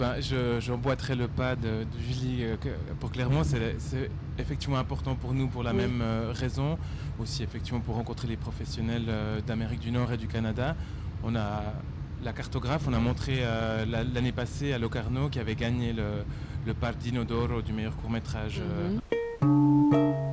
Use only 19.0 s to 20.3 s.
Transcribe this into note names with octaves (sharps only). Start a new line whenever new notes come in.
A#4
C#3 D4
C#3 A#4 E5